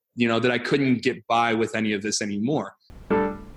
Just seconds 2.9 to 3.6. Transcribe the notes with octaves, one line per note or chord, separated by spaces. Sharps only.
G3 D4 A4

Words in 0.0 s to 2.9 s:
You know, that I couldn't get by with any of this anymore.